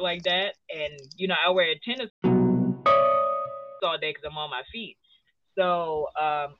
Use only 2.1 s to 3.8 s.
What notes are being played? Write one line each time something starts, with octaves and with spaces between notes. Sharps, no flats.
C2 B2 F#3
C#5 D5 E5 D#6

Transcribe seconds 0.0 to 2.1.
like that, and you know, I wear tennis